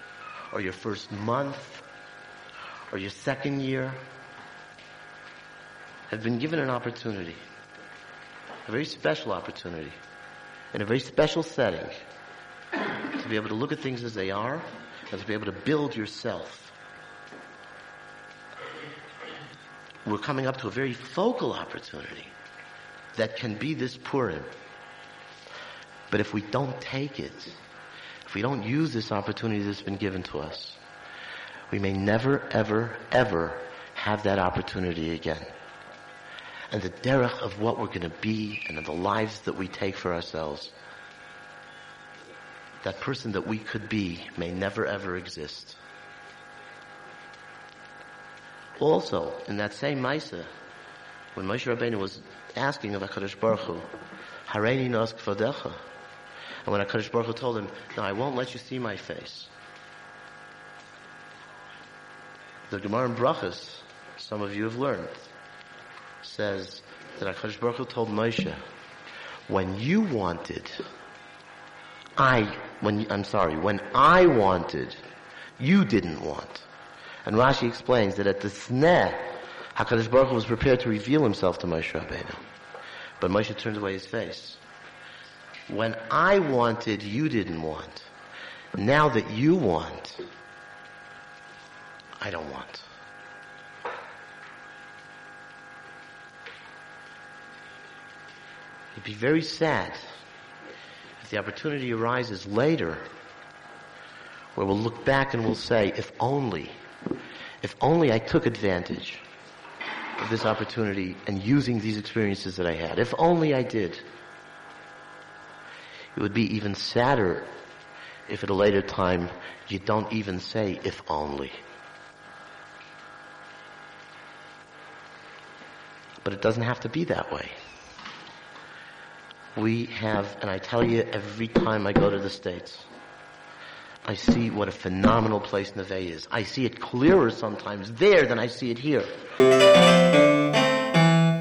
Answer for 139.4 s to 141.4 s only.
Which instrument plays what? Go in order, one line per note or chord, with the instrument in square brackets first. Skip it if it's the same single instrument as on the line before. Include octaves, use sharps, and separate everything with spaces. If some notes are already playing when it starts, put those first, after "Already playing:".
Already playing: [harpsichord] C3
E5
B4 D5
F3 B3
D5
C5 E5
D3
A3 C4
E3